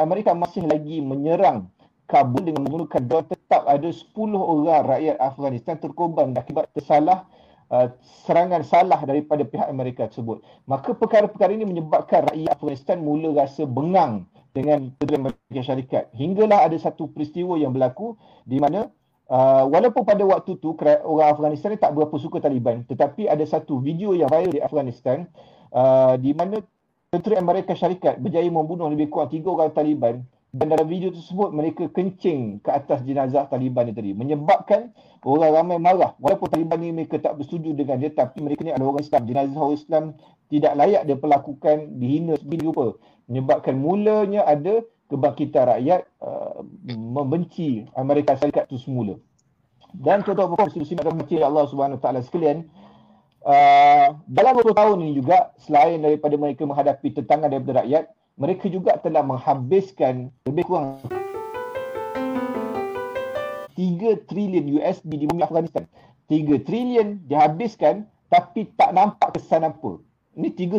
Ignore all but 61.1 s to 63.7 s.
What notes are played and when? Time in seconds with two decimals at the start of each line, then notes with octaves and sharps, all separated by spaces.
61.11 F#4
61.15 G4
61.34 A4
61.54 B4
61.75 C5
61.95 A4
62.15 C4
62.35 B3
62.54 A3
62.75 G4
62.95 B4
63.15 C5
63.35 D5